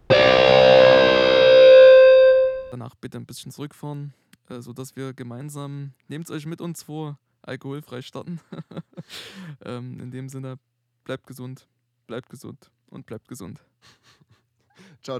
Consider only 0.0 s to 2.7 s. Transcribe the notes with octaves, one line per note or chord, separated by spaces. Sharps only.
C5 D5